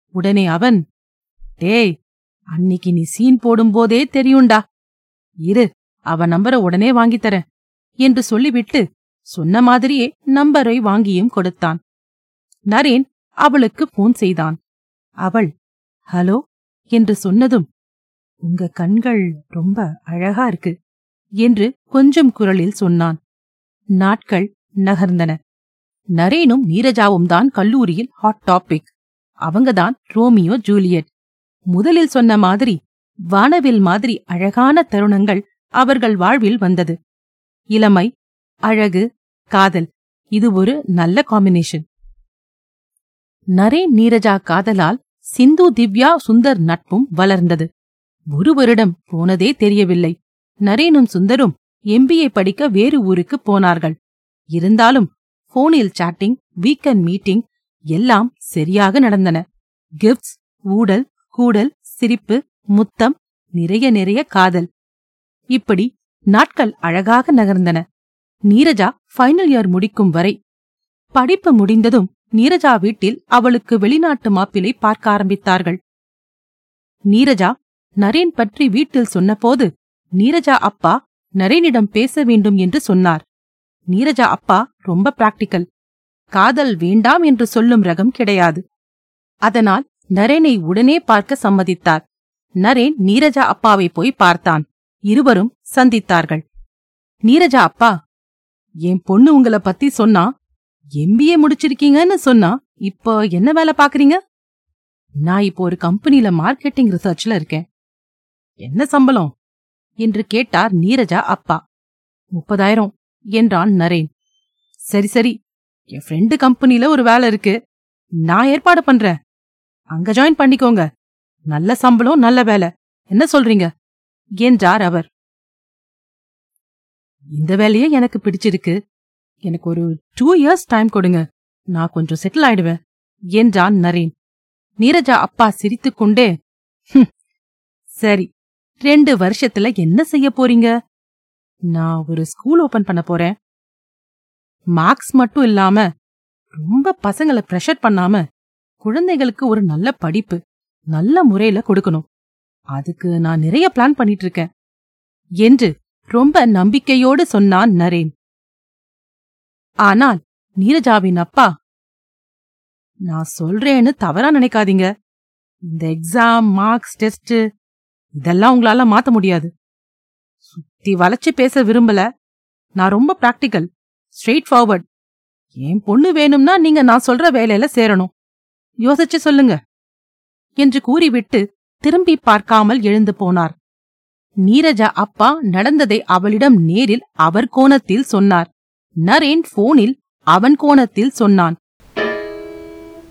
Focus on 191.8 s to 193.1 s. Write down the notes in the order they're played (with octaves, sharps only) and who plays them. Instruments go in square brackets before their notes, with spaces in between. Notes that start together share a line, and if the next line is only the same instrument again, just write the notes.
[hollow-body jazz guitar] E4 F4 G#4 D5 D#5